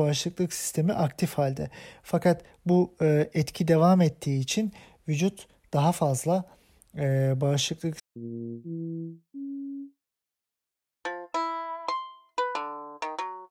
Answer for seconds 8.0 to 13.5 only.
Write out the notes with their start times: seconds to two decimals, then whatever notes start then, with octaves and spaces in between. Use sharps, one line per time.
8.16 A#2
8.65 E3
9.35 C#4
11.05 F3
11.34 E4
11.88 C6
12.38 B4
12.55 D3
13.02 D#3
13.18 F#3